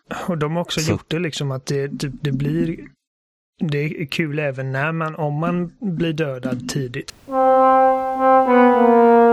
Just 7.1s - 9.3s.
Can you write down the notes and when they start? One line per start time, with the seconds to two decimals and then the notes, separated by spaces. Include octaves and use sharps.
7.30 C4
8.18 C4
8.47 B3
8.75 A#3